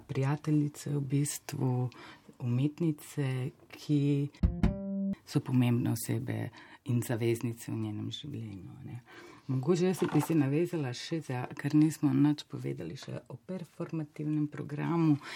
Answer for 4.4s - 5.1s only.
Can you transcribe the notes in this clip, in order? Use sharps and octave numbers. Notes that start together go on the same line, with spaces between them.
F3
G3